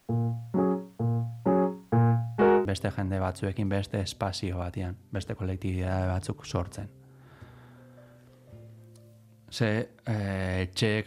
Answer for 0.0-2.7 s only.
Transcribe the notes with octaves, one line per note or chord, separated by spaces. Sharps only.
A#2
F#3 C#4 G#4
A#2
F#3 C#4 G#4
A#2
G#3 F#4 A#4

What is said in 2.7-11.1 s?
beste jende batzuekin, beste espazio batian, beste kolektibidade batzuk sortzen. Ze, e, txeek